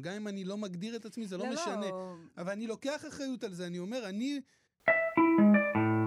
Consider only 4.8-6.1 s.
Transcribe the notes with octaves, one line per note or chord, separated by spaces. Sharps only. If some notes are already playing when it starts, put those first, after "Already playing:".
E5
E4
G#3
D5
A2